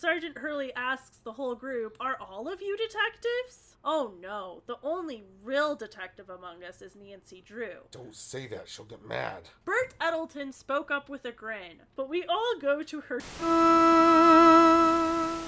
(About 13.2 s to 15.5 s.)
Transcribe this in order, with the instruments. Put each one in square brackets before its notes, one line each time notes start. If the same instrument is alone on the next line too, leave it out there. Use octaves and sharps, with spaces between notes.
[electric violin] E4 E6